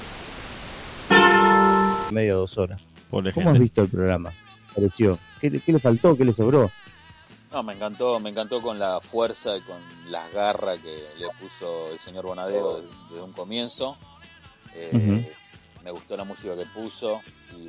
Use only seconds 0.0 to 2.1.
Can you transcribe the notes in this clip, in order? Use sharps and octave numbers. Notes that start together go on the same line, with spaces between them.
G3 F4 A4 A#4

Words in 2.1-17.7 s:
media, dos horas. Por ¿Cómo has visto el programa? ¿Qué ¿Te pareció? ¿Qué, le- qué le faltó? ¿Qué le sobró? No, me encantó, me encantó con la fuerza y con las garras que le puso el señor Bonadeo desde, desde un comienzo. Eh. Me gustó la música que puso y